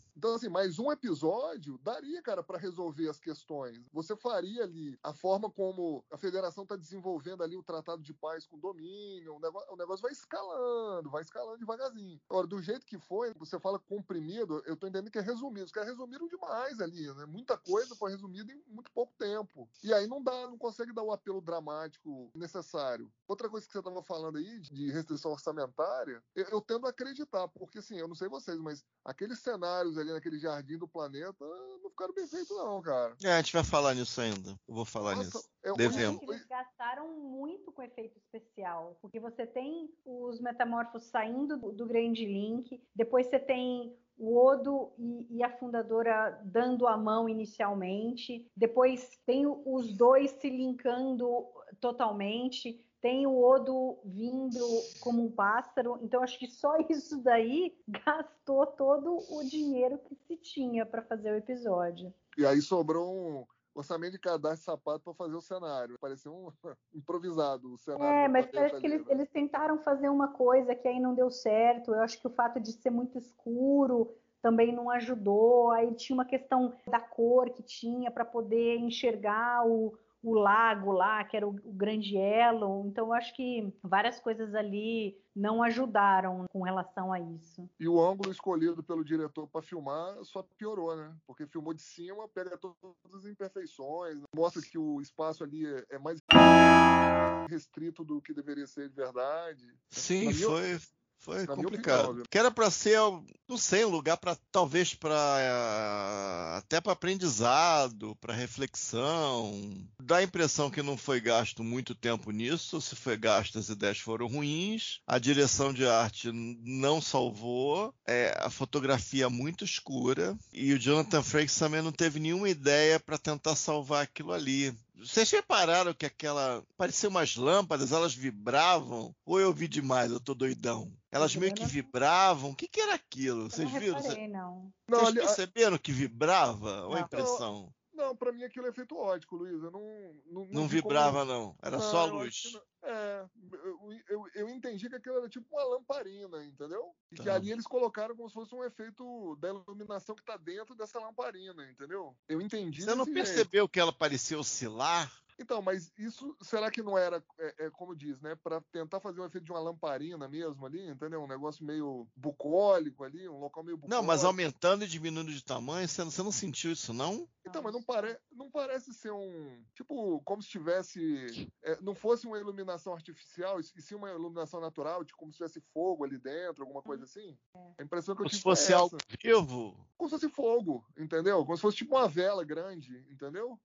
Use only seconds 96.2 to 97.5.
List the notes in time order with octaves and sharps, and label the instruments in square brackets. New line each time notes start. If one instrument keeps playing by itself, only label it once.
[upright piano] F2 F7 [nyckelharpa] E4 G#5